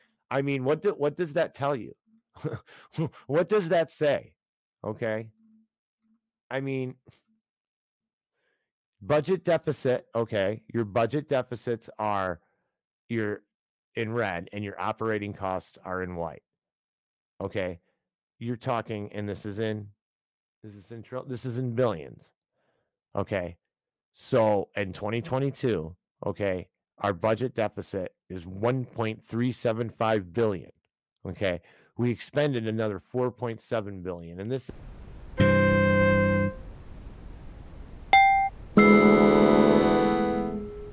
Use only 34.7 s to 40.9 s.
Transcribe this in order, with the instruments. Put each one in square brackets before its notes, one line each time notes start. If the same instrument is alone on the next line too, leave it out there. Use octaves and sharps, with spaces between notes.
[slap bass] G2 C3 E3 [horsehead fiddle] C5
[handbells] G5
[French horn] D2 [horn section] E3 A3 B3 [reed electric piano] G#3 [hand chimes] G#4 E6 C7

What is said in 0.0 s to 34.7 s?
I mean, what do, what does that tell you? what does that say? Okay. I mean, budget deficit, okay. Your budget deficits are your in red and your operating costs are in white. Okay. You're talking, and this is in this is in this is in billions. Okay. So in 2022, okay, our budget deficit is 1.375 billion. Okay we expended another 4.7 billion and this